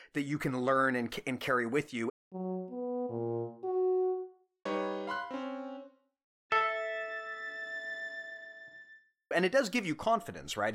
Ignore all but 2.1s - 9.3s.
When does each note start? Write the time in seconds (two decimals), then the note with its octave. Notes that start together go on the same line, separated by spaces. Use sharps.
2.32 F#3
2.70 B3
3.09 A#2
3.64 F#4
4.65 G3 D#4 B4 C#5
5.07 F5 B5 C6 F#6
5.31 C4 C#4
6.52 A4 E5 A6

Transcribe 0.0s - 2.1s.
that you can learn and, and carry with you.